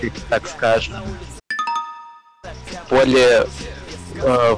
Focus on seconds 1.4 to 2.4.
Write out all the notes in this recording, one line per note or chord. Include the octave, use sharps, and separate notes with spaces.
A6
D#6
A#5
D#6